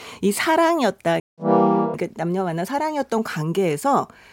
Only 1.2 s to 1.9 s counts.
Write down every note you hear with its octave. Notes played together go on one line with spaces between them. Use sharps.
E3 G3 A#3